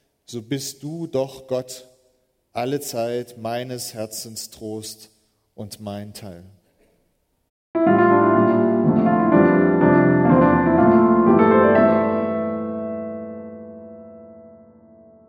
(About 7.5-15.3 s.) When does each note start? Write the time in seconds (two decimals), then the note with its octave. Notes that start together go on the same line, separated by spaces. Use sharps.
7.75 E4
7.86 A2 G3 F4
7.98 F4
8.11 D4
8.23 E4
8.35 A#2 G3
8.84 F2 D3 A3
9.06 F4
9.19 E4
9.32 F2 E3 G3 D4
9.81 F2 C3 G3 D4
10.25 A#3
10.29 E2 D3 F3 C4
10.41 D4
10.54 D4
10.66 E4
10.78 A#2 F3 A3 F4
11.26 G2 E3 A3 G4
11.39 A4
11.51 C5
11.63 D5
11.75 E3 A3 E5